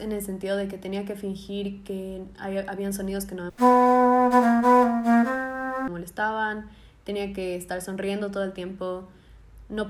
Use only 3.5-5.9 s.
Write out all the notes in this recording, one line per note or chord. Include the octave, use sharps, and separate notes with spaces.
B3
B3
A#3
B3
A#3
A#3
C4